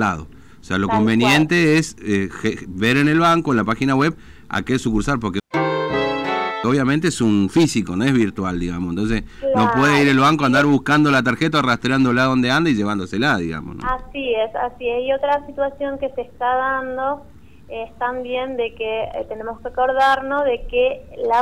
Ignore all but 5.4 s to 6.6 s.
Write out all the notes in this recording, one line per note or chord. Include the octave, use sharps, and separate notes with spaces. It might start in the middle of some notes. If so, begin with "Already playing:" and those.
D#3 E4 G4 A4 C5
C2 C#4 G#4 E5
F#3 G#3 F#4 A4 E5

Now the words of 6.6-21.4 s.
obviamente es un físico, no es virtual, digamos. Entonces, no puede ir el banco a andar buscando la tarjeta, rastreándola donde anda y llevándosela, digamos. Así es, así es. Y otra situación que se está dando es también de que eh, tenemos que acordarnos de que la